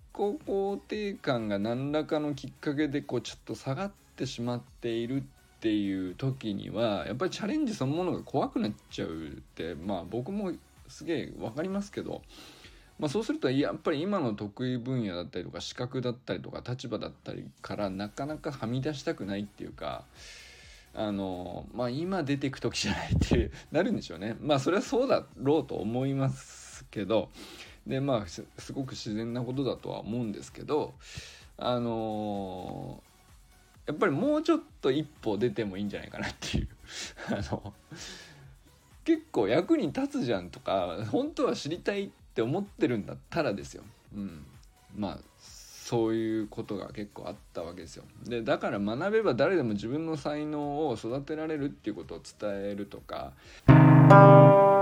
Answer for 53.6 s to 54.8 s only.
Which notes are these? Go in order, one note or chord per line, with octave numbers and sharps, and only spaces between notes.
C3 D#3
G3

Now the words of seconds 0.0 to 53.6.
肯定感が何らかのきっかけでこうちょっと下がってしまっているってていう時にはやっぱりチャレンジそのものが怖くなっちゃうってまあ僕もすげえ分かりますけど、まあ、そうするとやっぱり今の得意分野だったりとか資格だったりとか立場だったりからなかなかはみ出したくないっていうかあのまあ今出てく時じゃないってなるんでしょうね。まあそれはそうだろうと思いますけどでまあすごく自然なことだとは思うんですけどあのやっぱりもうちょっと一歩出てもいいんじゃないかなっていう。あの結構役に立つじゃんとか本当は知りたいって思ってるんだったらですよ、うん、まあそういうことが結構あったわけですよ。でだから学べば誰でも自分の才能を育てられるっていうことを伝えるとか